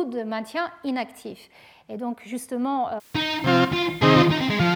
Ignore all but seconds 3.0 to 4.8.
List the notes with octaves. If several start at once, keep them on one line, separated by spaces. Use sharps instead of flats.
D#4
C3 F3 C4 F4
F4
C3 D#3 C4 D#4 G#4
F4
D#4
C4
G#3
F3 F4